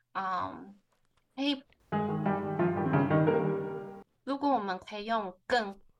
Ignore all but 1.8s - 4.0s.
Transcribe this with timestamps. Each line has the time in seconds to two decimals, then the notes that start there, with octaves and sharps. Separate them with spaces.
1.92 G2 G#3 G#4
2.08 D#3
2.26 G2 G3 G4
2.43 G3
2.59 G2 F3 F4
2.76 D#3 G3 G4
2.85 C4
2.93 G2 C#3 C#4
3.10 D#3 G3 D#4
3.27 G3 A#3 A#4
3.44 G3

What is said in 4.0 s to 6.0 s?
如果我们可以用更